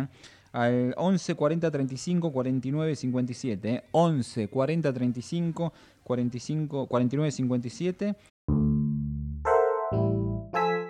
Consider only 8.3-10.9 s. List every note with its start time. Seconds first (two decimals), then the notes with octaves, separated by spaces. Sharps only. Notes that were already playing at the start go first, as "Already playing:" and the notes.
8.48 D2
9.45 A4 A#4 C5 E5 F#5
9.92 A1 G3 E4
10.53 F3 F4 A4 G#5 E6 B6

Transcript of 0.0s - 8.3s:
eh. Al 11 40 35 49 57. eh. 11 40 35 45 49 57.